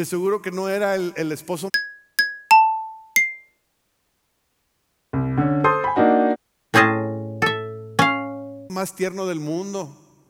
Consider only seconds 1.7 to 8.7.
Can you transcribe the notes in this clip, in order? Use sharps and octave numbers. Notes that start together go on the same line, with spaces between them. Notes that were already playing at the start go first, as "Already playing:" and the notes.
G#6
G#6
A5
C7
C2
D3 C#4
A4 C5 C6 D#6 G6
G#5 B5
A#3 D4 D#4 F#4
A2 C4 C#4 G#4 D#5 A5
A4 E5
C#4 F5